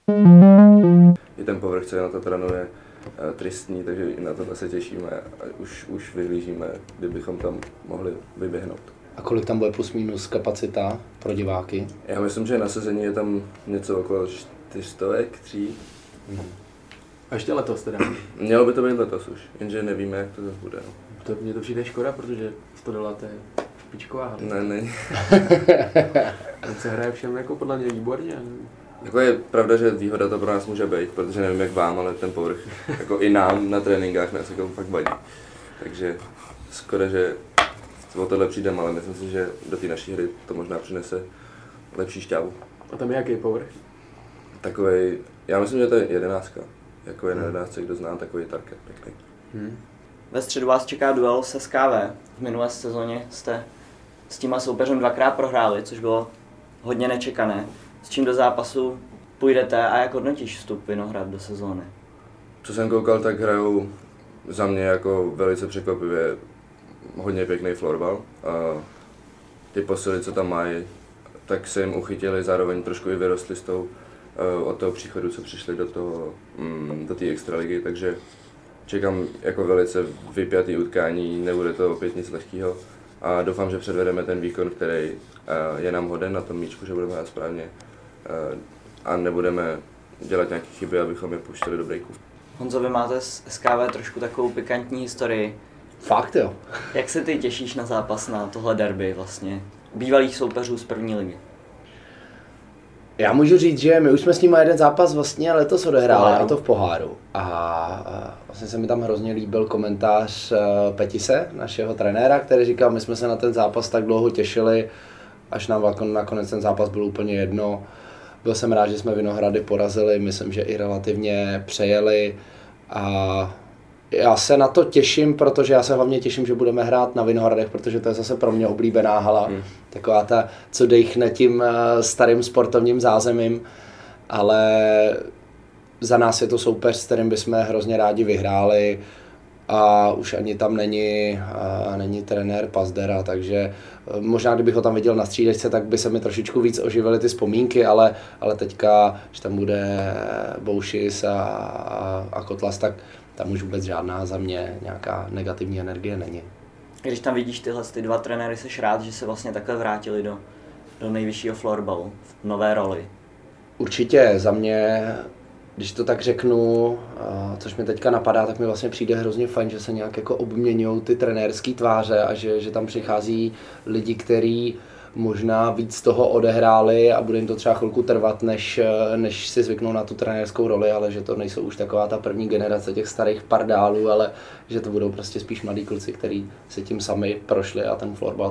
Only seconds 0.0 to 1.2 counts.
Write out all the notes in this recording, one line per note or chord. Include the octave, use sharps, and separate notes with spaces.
G#3
F3
G3
G#3
F3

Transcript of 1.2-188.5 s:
i ten povrch, co je na to trénuje, Eh, tristní, takže i na to se těšíme a už, už vyhlížíme, kdybychom tam mohli vyběhnout. A kolik tam bude plus minus kapacita pro diváky? Já myslím, že na sezení je tam něco okolo čtyřstovek, tří. Hmm. A ještě letos teda? Mělo by to být letos už, jenže nevíme, jak to bude. To mě to přijde škoda, protože dola to je špičková hala. Ne, ne. se hraje všem jako podle mě výborně. Jako je pravda, že výhoda to pro nás může být, protože nevím jak vám, ale ten povrch, jako i nám na tréninkách nás jako fakt vadí. Takže skoro, že o tohle přijdeme, ale myslím si, že do té naší hry to možná přinese lepší šťávu. A tam je jaký povrch? Takový, já myslím, že to je jedenáctka. Jako je na jedenáctce, kdo zná, takový target pěkný. Hmm. Ve středu vás čeká duel se SKV. V minulé sezóně jste s tímhle soupeřem dvakrát prohráli, což bylo hodně nečekané s čím do zápasu půjdete a jak hodnotíš vstup Vinohrad do sezóny? Co jsem koukal, tak hrajou za mě jako velice překvapivě hodně pěkný florbal. A ty posily, co tam mají, tak se jim uchytili, zároveň trošku i vyrostli s tou, eh, od toho příchodu, co přišli do mm, do té extraligy, takže čekám jako velice vypjatý utkání, nebude to opět nic lehkého a doufám, že předvedeme ten výkon, který eh, je nám hoden na tom míčku, že budeme hrát správně a nebudeme dělat nějaké chyby, abychom je puštili do breaku. Honzo, vy máte s SKV trošku takovou pikantní historii. Fakt jo. Jak se ty těšíš na zápas na tohle derby vlastně? Bývalých soupeřů z první ligy. Já můžu říct, že my už jsme s ním jeden zápas vlastně letos odehráli, a to v poháru. A, vlastně se mi tam hrozně líbil komentář uh, Petise, našeho trenéra, který říkal, my jsme se na ten zápas tak dlouho těšili, až nám nakonec ten zápas byl úplně jedno. Byl jsem rád, že jsme Vinohrady porazili, myslím, že i relativně přejeli a já se na to těším, protože já se hlavně těším, že budeme hrát na Vinohradech, protože to je zase pro mě oblíbená hala. Hmm. Taková ta, co dejchne tím eh, starým sportovním zázemím, ale za nás je to soupeř, s kterým bychom hrozně rádi vyhráli a už ani tam není, a není trenér Pazdera, takže eh, možná kdybych ho tam viděl na střídečce, tak by se mi trošičku víc oživily ty vzpomínky, ale, ale teďka, že tam bude Boušis a, a, a Kotlas, tak tam už vůbec žádná za mě nějaká negativní energie není. Když tam vidíš tyhle ty dva trenéry, jsi rád, že se vlastně takhle vrátili do, do nejvyššího florbalu v nové roli? Určitě, za mě, když to tak řeknu, což mi teďka napadá, tak mi vlastně přijde hrozně fajn, že se nějak jako obměňují ty trenérské tváře a že, že tam přichází lidi, kteří možná víc toho odehráli a bude jim to třeba chvilku trvat, než, než si zvyknou na tu trenérskou roli, ale že to nejsou už taková ta první generace těch starých pardálů, ale že to budou prostě spíš mladí kluci, kteří si tím sami prošli a ten florbal